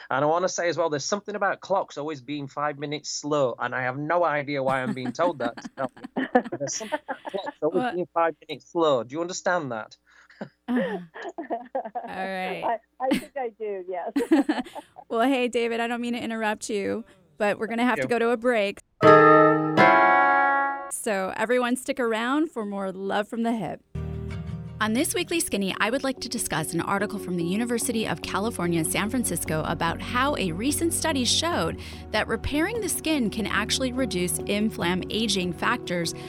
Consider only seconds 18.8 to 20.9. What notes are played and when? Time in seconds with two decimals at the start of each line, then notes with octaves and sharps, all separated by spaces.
19.03 D#3 G#4 A4 D#5
19.77 C#4 E4 F4 C5 F#5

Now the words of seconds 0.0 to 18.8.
And I want to say as well, there's something about clocks always being five minutes slow, and I have no idea why I'm being told that. to tell there's something about clocks always What? being five minutes slow. Do you understand that? Uh-huh. All right. I, I think I do, yes. well, hey, David, I don't mean to interrupt you, but we're going to have to go to a break.